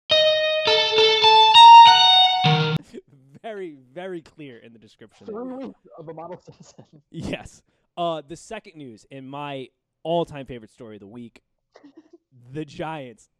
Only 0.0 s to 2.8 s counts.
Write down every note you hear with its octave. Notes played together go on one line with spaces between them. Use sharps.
D#5
A4
A4
A5
A#5
F#5
D#3